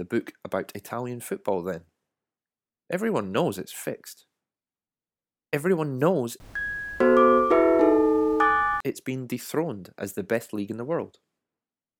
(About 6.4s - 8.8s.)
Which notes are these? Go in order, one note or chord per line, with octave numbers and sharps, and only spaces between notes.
G#6
B3 F#4 A4 C5
D6
E4 F#4 G#4 B4 E5
D#4 A4
G#5 D6 D#6 F#6 A6